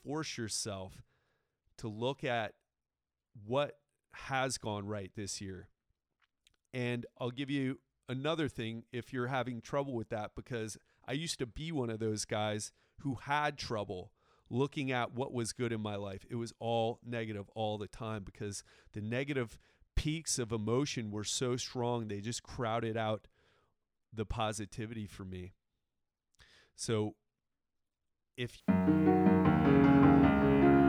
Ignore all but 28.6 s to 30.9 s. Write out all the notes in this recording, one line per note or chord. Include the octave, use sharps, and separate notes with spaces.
F#2
D#3
D#3 F#4
F#2
D#2
C#3
C#3 G#4
D#2
C#2
C#3
C#3 F4